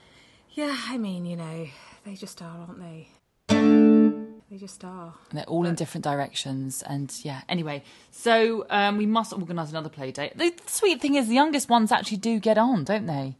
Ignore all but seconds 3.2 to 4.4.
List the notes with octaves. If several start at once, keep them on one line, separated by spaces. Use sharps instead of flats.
D3 A3 D4